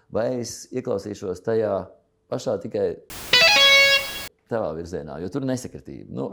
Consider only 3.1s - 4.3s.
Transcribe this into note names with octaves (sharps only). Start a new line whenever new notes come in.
B4
E5
G#5
C#5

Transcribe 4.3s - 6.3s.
tavā virzienā, jo tur ir nesakritība. Nu.